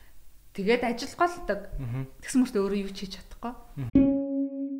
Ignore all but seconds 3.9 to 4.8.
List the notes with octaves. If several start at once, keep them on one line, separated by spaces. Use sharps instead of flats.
C#4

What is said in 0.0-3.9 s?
Тэгээд ажил голдог. Тэгсэн мөртлөө өөрөө юу ч хийж чадахгүй.